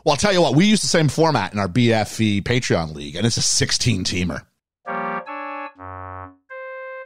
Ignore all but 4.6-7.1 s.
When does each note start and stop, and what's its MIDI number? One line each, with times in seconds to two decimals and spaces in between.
4.87 5.18 53
4.87 5.18 55
4.87 5.18 58
4.87 5.18 67
4.87 5.18 73
5.26 5.66 62
5.26 5.66 73
5.26 5.66 80
5.26 5.66 88
5.77 6.24 42
6.50 7.02 72